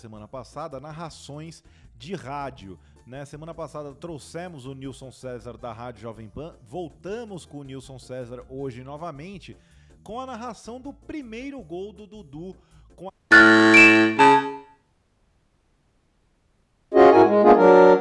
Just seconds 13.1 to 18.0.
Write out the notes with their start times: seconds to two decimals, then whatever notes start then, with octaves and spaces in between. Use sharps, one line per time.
13.32 A2 F6 F#6 A6
13.74 D7 E7
14.19 C#3 A5
16.94 C#4 F4 F#4 G#4 D#5
17.12 A2 E4 F#4 A#4 G#5
17.25 G#3
17.43 G#3 A#3 B3 D4 F4 G#4
17.57 F#3 D4 A#4